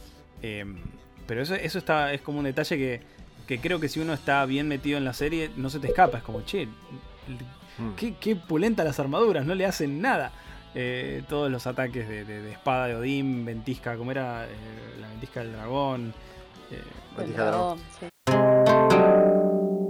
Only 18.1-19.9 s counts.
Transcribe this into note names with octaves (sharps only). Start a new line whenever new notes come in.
C3 G#3
A3 C5
F#3 G3 D4 D#4